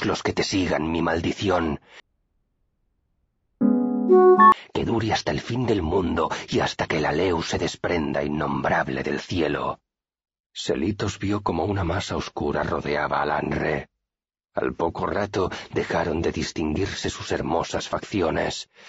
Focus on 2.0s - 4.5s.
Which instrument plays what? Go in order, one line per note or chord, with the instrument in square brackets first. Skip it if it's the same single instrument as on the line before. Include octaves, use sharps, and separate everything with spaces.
[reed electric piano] G#3 B3 C#4
[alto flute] F#4
[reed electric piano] G#3 A5 A6 [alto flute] C#6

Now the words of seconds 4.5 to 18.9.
que dure hasta el fin del mundo y hasta que la leu se desprenda innombrable del cielo. Selitos vio como una masa oscura rodeaba al Anre. Al poco rato dejaron de distinguirse sus hermosas facciones.